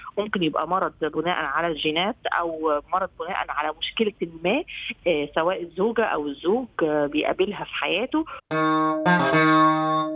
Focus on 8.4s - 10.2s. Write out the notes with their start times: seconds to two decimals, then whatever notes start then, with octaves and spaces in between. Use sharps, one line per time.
8.51 D#3
9.06 F3
9.19 C3
9.33 D#3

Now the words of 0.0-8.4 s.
ممكن يبقى مرض بناء على الجينات أو مرض بناء على مشكلة ما آه، سواء الزوجة أو الزوج بيقابلها في حياته